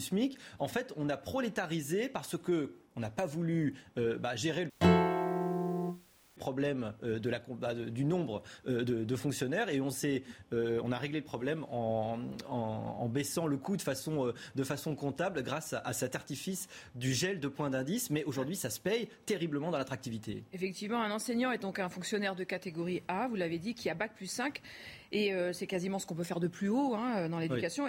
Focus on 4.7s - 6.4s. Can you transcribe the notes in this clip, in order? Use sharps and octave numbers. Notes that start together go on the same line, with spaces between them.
F3 E4 F#4 A4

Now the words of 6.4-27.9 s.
problème euh, de la, bah, du nombre euh, de, fonctionnaires et on, on a réglé le problème en, en, baissant le coût de façon, de façon comptable grâce à, cet artifice du gel de points d'indice. Mais aujourd'hui, ça se paye terriblement dans l'attractivité. Effectivement, un enseignant est donc un fonctionnaire de catégorie A, vous l'avez dit, qui a bac plus 5 et c'est quasiment ce qu'on peut faire de plus haut hein, dans l'éducation.